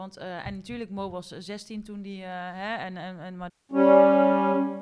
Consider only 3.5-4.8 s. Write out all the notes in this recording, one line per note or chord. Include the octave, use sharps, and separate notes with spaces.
G3 C#4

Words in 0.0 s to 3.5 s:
Want, eh, en natuurlijk, Mo was 16 toen die, eh, hè, en, en, en, maar